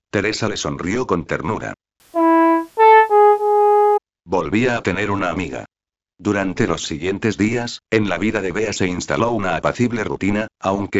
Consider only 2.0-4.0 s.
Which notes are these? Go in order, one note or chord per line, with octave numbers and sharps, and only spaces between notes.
E4
A4
G#4
G#4